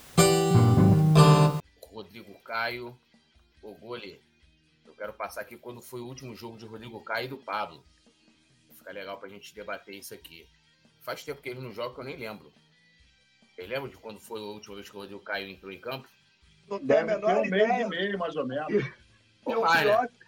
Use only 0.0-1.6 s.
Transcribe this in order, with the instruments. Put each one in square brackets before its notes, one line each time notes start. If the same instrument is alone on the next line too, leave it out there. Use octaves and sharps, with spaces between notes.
[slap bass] E3 [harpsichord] G4 D5 F#5
[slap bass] G2 A#2
G#2 D#3 F#3
D#3
[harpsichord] C2 D3 D4